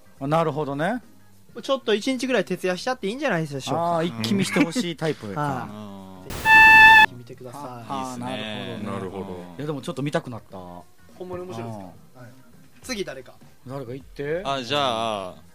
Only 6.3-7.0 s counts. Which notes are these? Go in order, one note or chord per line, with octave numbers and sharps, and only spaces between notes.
A5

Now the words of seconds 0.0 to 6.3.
い。なるほどね。い。ちょっと1日ぐらい徹夜しちゃっていいんじゃないでしょうか。ああ、一気見してほしいタイプはか。うんぜひ